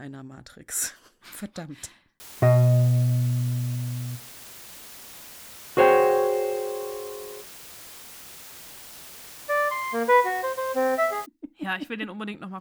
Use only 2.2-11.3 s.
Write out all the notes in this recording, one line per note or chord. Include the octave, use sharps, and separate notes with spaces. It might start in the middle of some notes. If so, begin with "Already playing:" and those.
B2 D#5
F#4 G#4 C5 C#5 F#5 G5
D5
C6
A#3
B4
F#4
C5
C5
C4
E5
G#4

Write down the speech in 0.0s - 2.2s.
einer Matrix. Verdammt.